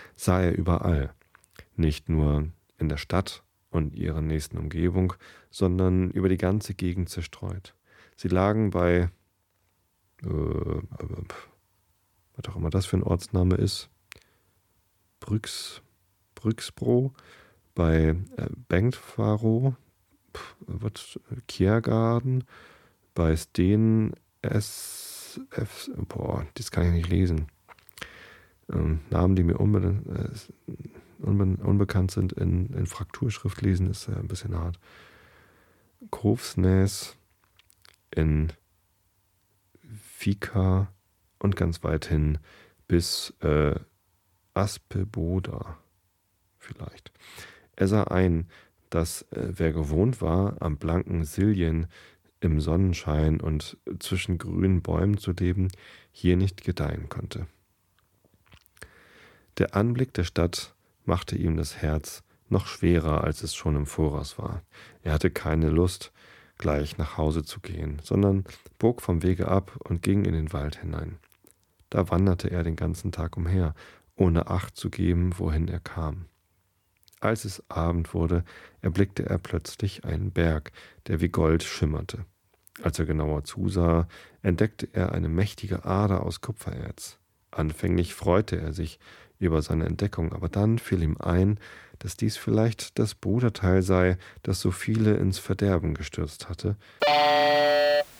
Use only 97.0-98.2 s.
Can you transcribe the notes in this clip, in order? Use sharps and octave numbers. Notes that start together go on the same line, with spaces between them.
D5 F#5